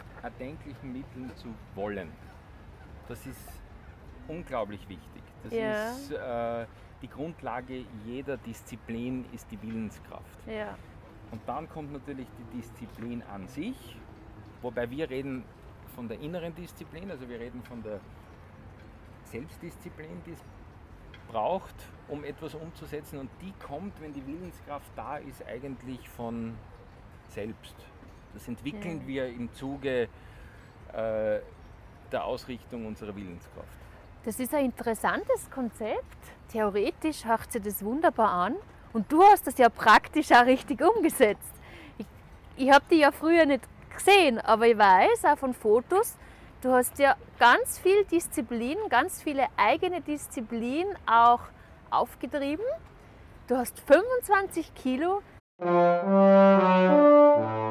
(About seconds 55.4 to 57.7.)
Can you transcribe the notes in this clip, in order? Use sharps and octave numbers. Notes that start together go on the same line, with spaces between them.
F3
G3
F#3
D4
A2